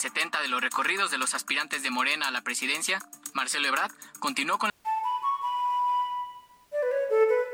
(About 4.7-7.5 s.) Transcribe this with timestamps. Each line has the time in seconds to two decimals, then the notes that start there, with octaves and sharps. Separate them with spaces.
4.85 A5
5.04 B5
5.23 C#6
5.42 B5
6.72 D5
6.83 B4
6.91 C#5
7.10 A4
7.29 B4